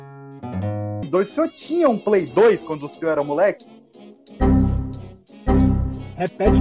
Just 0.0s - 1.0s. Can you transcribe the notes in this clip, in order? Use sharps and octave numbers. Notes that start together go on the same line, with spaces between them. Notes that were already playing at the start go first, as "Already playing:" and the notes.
Already playing: C#3
B2
F#2
G#2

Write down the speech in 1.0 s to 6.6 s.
2, o senhor tinha um Play 2 quando o senhor era moleque? Repete